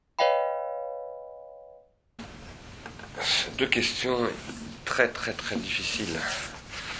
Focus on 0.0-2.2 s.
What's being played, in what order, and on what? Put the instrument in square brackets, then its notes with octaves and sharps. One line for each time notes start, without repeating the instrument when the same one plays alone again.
[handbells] B4 C#5 D#5 F5 G5 B5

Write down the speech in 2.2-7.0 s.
Deux questions très très très difficiles.